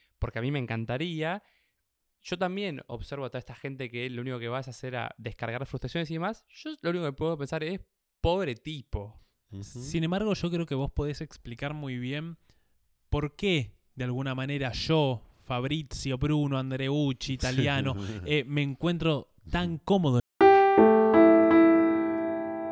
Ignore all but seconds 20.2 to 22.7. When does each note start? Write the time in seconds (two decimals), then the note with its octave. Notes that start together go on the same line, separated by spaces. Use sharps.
20.41 G4
20.78 A3
21.14 E4
21.51 E4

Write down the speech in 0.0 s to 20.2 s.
porque a mí me encantaría. Yo también observo a toda esta gente que lo único que va es hacer a descargar frustraciones y demás. Yo lo único que puedo pensar es, pobre tipo. Sin embargo, yo creo que vos podés explicar muy bien por qué, de alguna manera, yo, Fabrizio, Bruno, Andreucci, italiano, eh, me encuentro tan cómodo